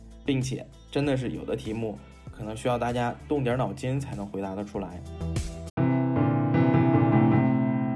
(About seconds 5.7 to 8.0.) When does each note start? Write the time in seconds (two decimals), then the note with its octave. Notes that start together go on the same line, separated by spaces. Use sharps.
5.77 C3 E3
6.16 A#2 D3
6.54 C3 E3
6.74 C3 E3
6.93 A#2 D3
7.12 A2 C3
7.32 A2 C3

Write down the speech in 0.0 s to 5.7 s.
并且真的是有的题目可能需要大家动点脑筋才能回答得出来。